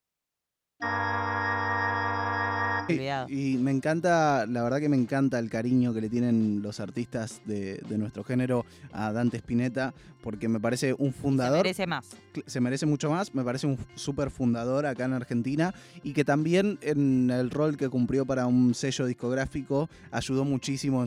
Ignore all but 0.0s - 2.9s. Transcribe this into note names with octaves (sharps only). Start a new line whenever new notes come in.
G2 A#3 G#6 A#6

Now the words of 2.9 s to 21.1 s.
olvidado. Y me encanta, la verdad que me encanta el cariño que le tienen los artistas de, de nuestro género a Dante Spinetta, porque me parece un fundador. Se merece más. Se merece mucho más, me parece un súper fundador acá en Argentina y que también en el rol que cumplió para un sello discográfico ayudó muchísimo en